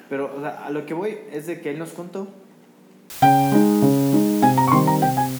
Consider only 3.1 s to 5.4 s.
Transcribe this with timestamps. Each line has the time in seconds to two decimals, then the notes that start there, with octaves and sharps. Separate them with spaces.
3.22 C#3 G5
3.52 G#3 D#4
3.82 C#3
4.13 G#3 D#4
4.42 C3 G#5
4.58 A#5
4.67 C#6
4.72 D#3 G3 C4 C6
4.87 A#5
5.02 C3 G5
5.17 G#5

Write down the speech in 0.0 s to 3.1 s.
Pero, o sea, a lo que voy es de que él nos contó